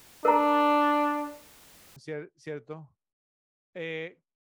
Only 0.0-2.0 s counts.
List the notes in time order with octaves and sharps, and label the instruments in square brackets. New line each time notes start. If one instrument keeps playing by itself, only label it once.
[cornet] D4 [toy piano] A#4 A#5